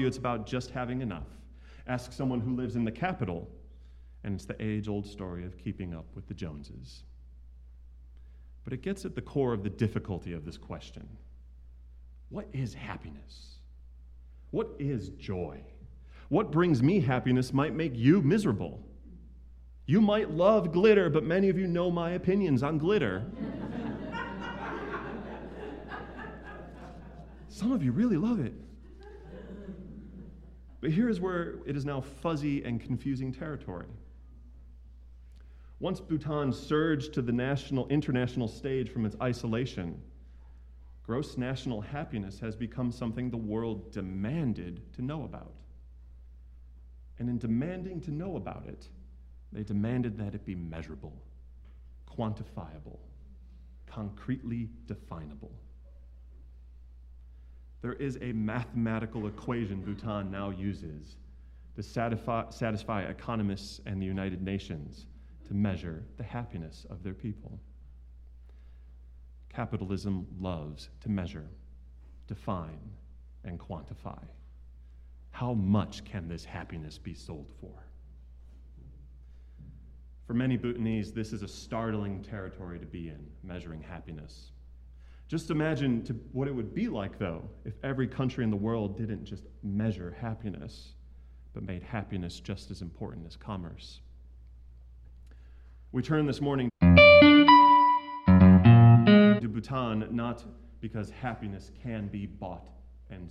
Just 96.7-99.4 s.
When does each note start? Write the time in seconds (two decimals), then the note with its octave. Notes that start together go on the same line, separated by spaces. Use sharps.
96.82 F2
96.97 D5
97.22 D4
97.48 B5
98.28 F#2
98.41 F#2
98.65 A#2
99.07 G#3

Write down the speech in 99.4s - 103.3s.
to Bhutan not because happiness can be bought and